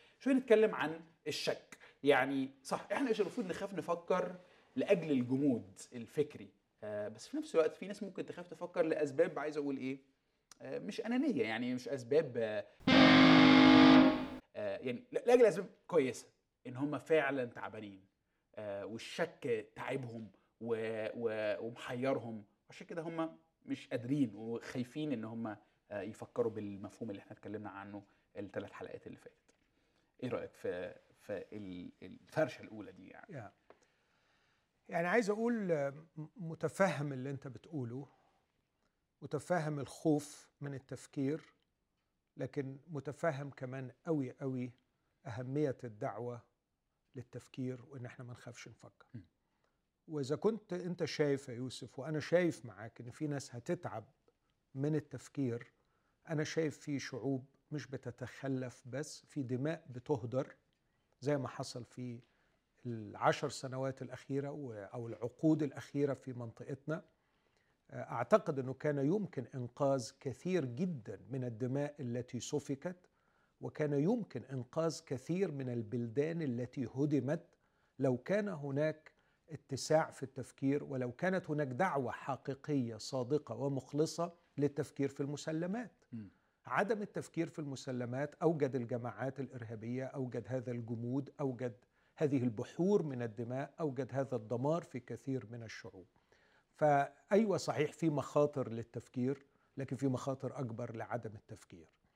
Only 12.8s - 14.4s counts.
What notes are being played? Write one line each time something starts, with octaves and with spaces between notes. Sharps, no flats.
C4 D#4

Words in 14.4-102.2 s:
آه، يعني لا- لاجل اسباب كويسة إن هم فعلا تعبانين آه، والشك تعبهم ومحيرهم عشان كده هم مش قادرين وخايفين إن هم يفكروا بالمفهوم اللي إحنا اتكلمنا عنه الثلاث حلقات اللي فاتت إيه رأيك في في ال- الفرشة الأولى دي يعني. يعني عايز أقول متفهم اللي أنت بتقوله متفهم الخوف من التفكير لكن متفهم كمان قوي قوي أهمية الدعوة للتفكير وإن إحنا ما نخافش نفكر م. وإذا كنت أنت شايف يا يوسف وأنا شايف معاك إن في ناس هتتعب من التفكير أنا شايف في شعوب مش بتتخلف بس في دماء بتهدر زي ما حصل في العشر سنوات الأخيرة أو العقود الأخيرة في منطقتنا أعتقد أنه كان يمكن إنقاذ كثير جدا من الدماء التي سفكت وكان يمكن إنقاذ كثير من البلدان التي هدمت. لو كان هناك اتساع في التفكير ولو كانت هناك دعوة حقيقية صادقة ومخلصة للتفكير في المسلمات. م. عدم التفكير في المسلمات أوجد الجماعات الإرهابية أوجد هذا الجمود أوجد هذه البحور من الدماء أوجد هذا الدمار في كثير من الشعوب. فأيوة صحيح في مخاطر للتفكير لكن في مخاطر أكبر لعدم التفكير.